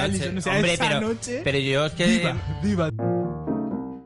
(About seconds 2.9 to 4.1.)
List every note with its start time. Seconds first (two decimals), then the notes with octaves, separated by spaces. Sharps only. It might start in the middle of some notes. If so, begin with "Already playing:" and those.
Already playing: A2
2.99 A#2 F3
3.23 D#2
3.47 C#3 F#3 A3 D#4
3.71 C2